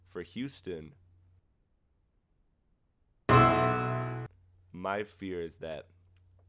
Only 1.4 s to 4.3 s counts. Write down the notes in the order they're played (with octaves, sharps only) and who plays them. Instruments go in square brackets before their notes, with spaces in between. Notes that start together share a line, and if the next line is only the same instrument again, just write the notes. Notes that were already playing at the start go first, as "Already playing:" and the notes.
[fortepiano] B1 C6 [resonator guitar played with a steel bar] E4 F#4